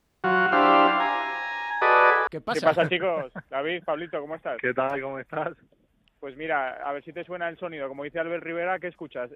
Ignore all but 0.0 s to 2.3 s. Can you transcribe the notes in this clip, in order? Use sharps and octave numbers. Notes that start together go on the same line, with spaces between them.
F#3 F4 F#4
D4 E4 G4 C5 F5
G#5 A#5
F#4 G#4 A4 B4 D5 D#5